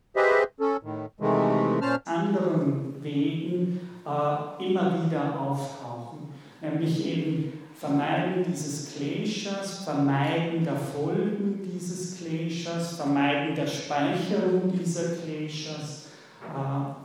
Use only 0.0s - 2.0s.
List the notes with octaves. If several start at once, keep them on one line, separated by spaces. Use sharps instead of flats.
G4 G#4 B4 C5 D#5 E5
C#4 A4
A2 D#3
C3 D#3 E3 G#3 A3
A#2 C#4 C5 A5 F6